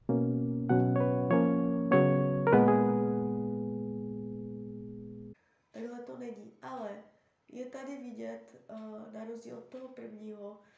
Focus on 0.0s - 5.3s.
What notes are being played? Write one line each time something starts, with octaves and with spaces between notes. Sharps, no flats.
B2 A#3 C#4
B2 F#3 C#4 F#5
C#5
B4
F3 A#3 C#4 C#5
C#3 F#3 B3 C#5
A#4
A#2 G#3 B3 B4
G#4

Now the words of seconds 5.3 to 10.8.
Takhle to není, ale je tady vidět, uh, na rozdíl od toho prvního,